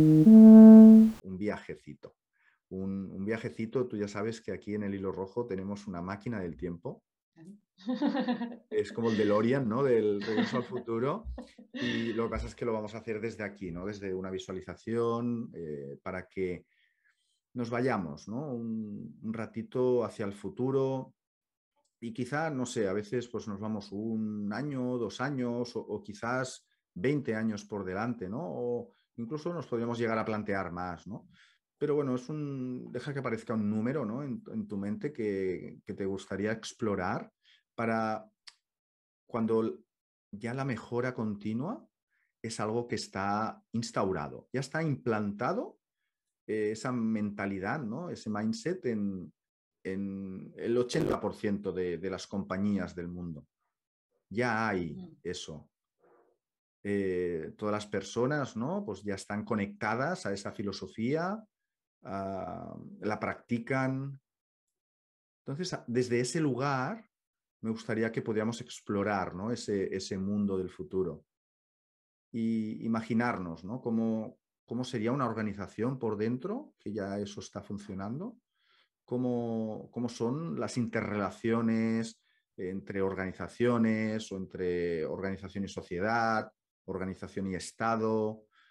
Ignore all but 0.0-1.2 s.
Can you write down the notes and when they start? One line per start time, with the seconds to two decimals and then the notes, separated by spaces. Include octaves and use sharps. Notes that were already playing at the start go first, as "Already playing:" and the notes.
Already playing: D#3
0.26 A3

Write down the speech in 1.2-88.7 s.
viajecito. Un, un, viajecito, tú ya sabes que aquí en el hilo rojo tenemos una máquina del tiempo es como el DeLorean, ¿no? Del regreso al futuro. Y lo que pasa es que lo vamos a hacer desde aquí, ¿no? Desde una visualización eh, para que nos vayamos, ¿no? Un, ratito hacia el futuro. Y quizá, no sé, a veces pues nos vamos un año, dos años o, quizás 20 años por delante, ¿no? O incluso nos podríamos llegar a plantear más, ¿no? Pero bueno, es un, deja que aparezca un número ¿no? en, tu mente que, te gustaría explorar para cuando ya la mejora continua es algo que está instaurado, ya está implantado eh, esa mentalidad, ¿no? ese mindset en, en el 80% de, de, las compañías del mundo. Ya hay mm. eso. Eh, todas las personas ¿no? pues ya están conectadas a esa filosofía, la practican. Entonces, desde ese lugar, me gustaría que pudiéramos explorar ¿no? ese, ese, mundo del futuro y imaginarnos ¿no? cómo, cómo sería una organización por dentro, que ya eso está funcionando, cómo, cómo son las interrelaciones entre organizaciones o entre organización y sociedad, organización y Estado,